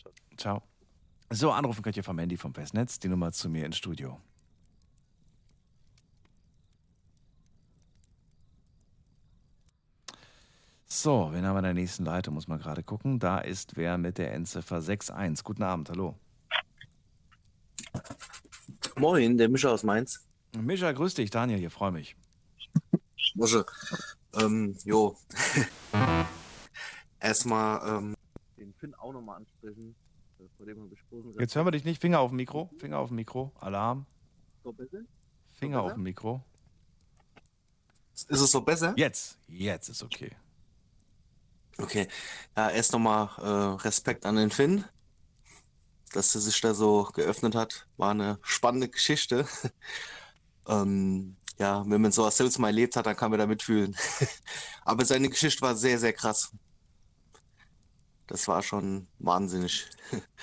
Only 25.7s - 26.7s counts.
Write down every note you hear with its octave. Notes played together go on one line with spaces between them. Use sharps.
G#2
C3
E2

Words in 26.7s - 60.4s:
Erstmal ähm, den Finn auch nochmal ansprechen, äh, vor dem wir gesprochen sind. Jetzt hören wir dich nicht. Finger auf dem Mikro. Finger auf dem Mikro. Alarm. So besser? Finger besser? auf dem Mikro. Ist es so besser? Jetzt. Jetzt ist okay. Okay. Ja, erst nochmal äh, Respekt an den Finn, dass er sich da so geöffnet hat. War eine spannende Geschichte. ähm, ja, wenn man sowas selbst mal erlebt hat, dann kann man da mitfühlen. Aber seine Geschichte war sehr, sehr krass. Das war schon wahnsinnig.